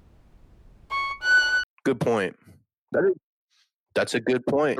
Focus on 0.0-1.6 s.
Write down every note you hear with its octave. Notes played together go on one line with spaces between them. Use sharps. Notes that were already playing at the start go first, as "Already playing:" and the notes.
C#6
F#6